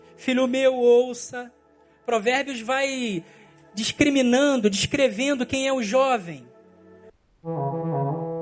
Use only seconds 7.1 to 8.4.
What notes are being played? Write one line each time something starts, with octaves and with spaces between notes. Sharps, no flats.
E3
C#3
E3
E3
C#3
C#3
E3